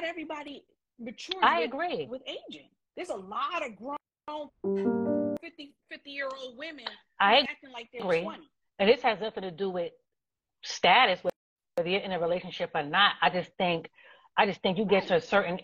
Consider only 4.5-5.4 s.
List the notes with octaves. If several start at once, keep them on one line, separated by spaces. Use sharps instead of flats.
G3
A#3
D4